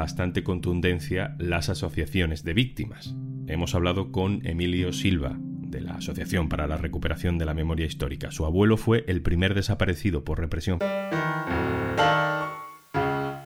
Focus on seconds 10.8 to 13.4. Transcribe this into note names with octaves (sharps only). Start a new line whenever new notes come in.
G3
D#3 E3
D1 F2
D#3 D4 A4 F5 A5 F#7
C#6
C#2 C#3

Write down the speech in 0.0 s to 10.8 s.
bastante contundencia las asociaciones de víctimas. Hemos hablado con Emilio Silva, de la Asociación para la Recuperación de la Memoria Histórica. Su abuelo fue el primer desaparecido por represión